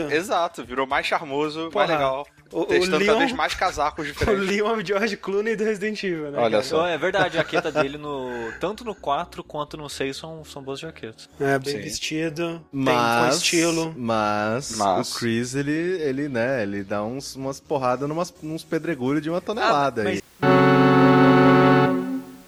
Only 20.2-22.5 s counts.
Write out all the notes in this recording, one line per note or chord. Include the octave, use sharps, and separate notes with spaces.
C#3 F#3 C4 A4 F#5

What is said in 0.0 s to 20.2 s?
Exato, virou mais charmoso, Porra, mais legal. o- o testando Leon- cada vez mais casacos O diferentes. Leon o George Clooney do Resident Evil, né? Olha cara? só. É verdade, a jaqueta dele no. Tanto no 4 quanto no 6 são, são boas jaquetas. É, bem Sim. vestido, tem com Mas, estilo. mas, Mas- o Chris, ele, ele, né, ele dá uns, umas porradas numas, uns pedregulhos de uma tonelada Ah, mas